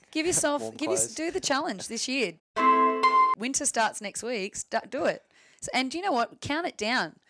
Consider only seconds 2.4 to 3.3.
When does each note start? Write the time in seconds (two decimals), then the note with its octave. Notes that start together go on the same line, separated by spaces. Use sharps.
2.56 A3 C4 E4 C6
3.03 C6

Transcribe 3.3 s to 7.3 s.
Winter starts next week. Start, do it. And do you know what? Count it down.